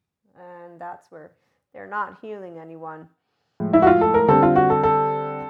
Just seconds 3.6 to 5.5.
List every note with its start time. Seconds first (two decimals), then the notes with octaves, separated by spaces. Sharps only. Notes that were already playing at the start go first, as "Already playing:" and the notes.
Already playing: A2 F3 G#3
3.73 E4
3.82 F#4
3.87 F4
4.01 A4
4.14 A#4
4.28 D3 G3 C4 A4
4.43 F4
4.56 F#4
4.70 A4
4.83 A4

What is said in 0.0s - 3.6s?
and that's where they're not healing anyone.